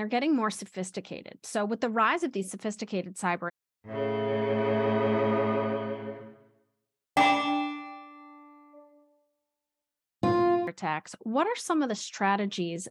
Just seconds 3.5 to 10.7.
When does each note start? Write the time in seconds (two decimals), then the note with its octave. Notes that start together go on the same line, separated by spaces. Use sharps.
3.86 A2 C#3
7.17 D4 G5 B5
10.23 F4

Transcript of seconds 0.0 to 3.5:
they're getting more sophisticated. So, with the rise of these sophisticated cyber